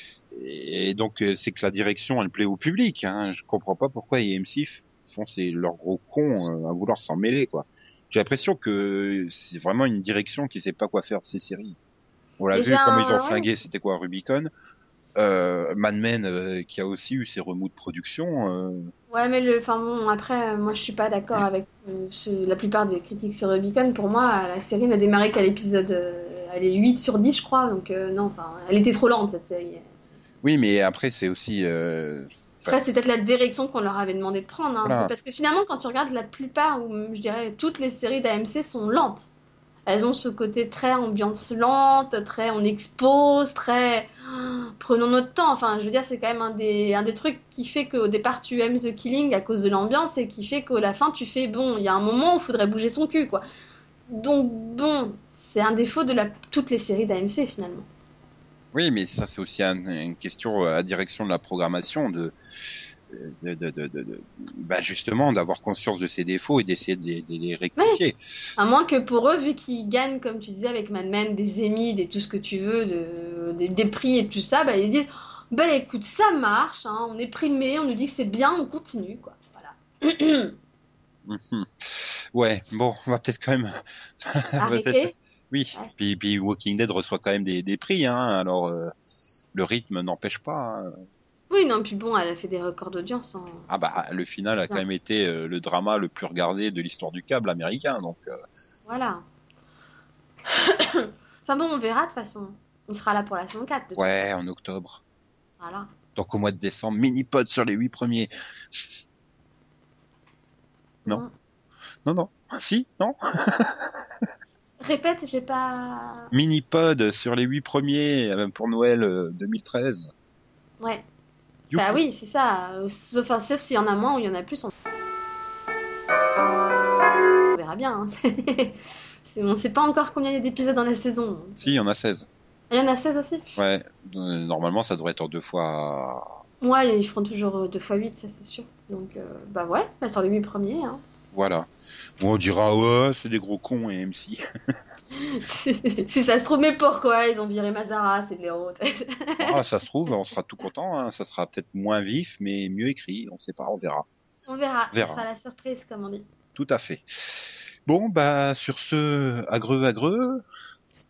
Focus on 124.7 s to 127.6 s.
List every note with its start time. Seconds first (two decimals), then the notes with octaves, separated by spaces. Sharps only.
124.85 A4
125.68 A4
126.09 C5 D5 D#5 F#5
126.36 G3 D4
126.70 B4
127.00 F4 F#4 G#4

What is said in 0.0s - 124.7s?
et donc euh, c'est que la direction elle plaît au public. Hein. Je comprends pas pourquoi AMC font ces leurs gros cons euh, à vouloir s'en mêler quoi. J'ai l'impression que c'est vraiment une direction qui sait pas quoi faire de ces séries. On l'a vu comme ils ont ouais. flingué, c'était quoi Rubicon? Euh, Mad Men euh, qui a aussi eu ses remous de production. euh, Ouais, mais le, enfin bon, après, euh, moi je suis pas d'accord avec ce- la plupart des critiques sur Rubicon. Pour moi, la série n'a démarré qu'à l'épisode, elle est 8 sur 10, je crois, donc non, enfin, elle était trop lente cette série. Oui, mais après c'est aussi Après, c'est peut-être la direction qu'on leur avait demandé de prendre, hein. Voilà. Parce que finalement, quand tu regardes la plupart, ou je dirais toutes les séries d'AMC sont lentes. Elles ont ce côté très ambiance lente, très on expose, très prenons notre temps. Enfin, je veux dire, c'est quand même un des, un des trucs qui fait qu'au départ tu aimes The Killing à cause de l'ambiance et qui fait qu'à la fin tu fais bon, il y a un moment où il faudrait bouger son cul, quoi. Donc bon, c'est un défaut de la, toutes les séries d'AMC finalement. Oui, mais ça c'est aussi un- une question à direction de la programmation de, de, de, de, de- de- bah justement d'avoir conscience de ses défauts et d'essayer de, les- rectifier. À moins que pour eux, vu qu'ils gagnent, comme tu disais, avec Mad Men, des Emmy, des tout ce que tu veux, de, des, des prix et tout ça, bah, ils disent Bah écoute, ça marche, hein, on est primé, on nous dit que c'est bien, on continue, quoi. Voilà. Mhm. Ouais, bon, on va peut-être quand même. Arrêtez. Oui, Ouais. puis, puis Walking Dead reçoit quand même des, des prix, hein. Alors euh, le rythme n'empêche pas. hein. Oui, non, puis bon, elle a fait des records d'audience. hein. Ah bah le final a quand même été euh, le drama le plus regardé de l'histoire du câble américain, donc. euh, Voilà. enfin bon, on verra de toute façon. On sera là pour la saison 4. de ouais, en octobre. Voilà. Donc au mois de décembre, mini-pod sur les huit premiers. Non. Non, non. Si, non. Répète, j'ai pas. Mini-pod sur les huit premiers euh, pour Noël euh, 2013. Ouais. Bah oui, c'est ça. Sauf, enfin, sauf s'il y en a moins ou il y en a plus, on